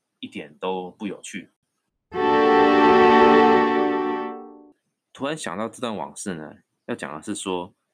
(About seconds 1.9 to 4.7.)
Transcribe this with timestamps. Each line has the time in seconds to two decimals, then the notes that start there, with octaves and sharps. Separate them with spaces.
2.15 A#3 D4 F#4 G4 A4